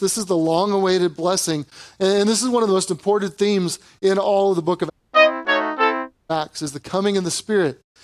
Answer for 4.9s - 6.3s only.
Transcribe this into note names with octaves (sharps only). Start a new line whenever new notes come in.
C4 E4 D#5
A3 D#4 F#4 C#5
C4 E4 A4